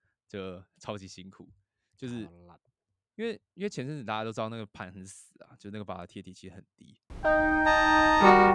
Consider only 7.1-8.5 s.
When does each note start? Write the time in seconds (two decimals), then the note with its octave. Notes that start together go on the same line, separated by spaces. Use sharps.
7.24 D#4 G5
7.66 D#5 A5 A#5
8.21 G3 F#4 A#4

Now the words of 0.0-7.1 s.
就超级辛苦。就是因为因为前阵子大家都知道那个盘很死啊，就那个把它贴底其实很低。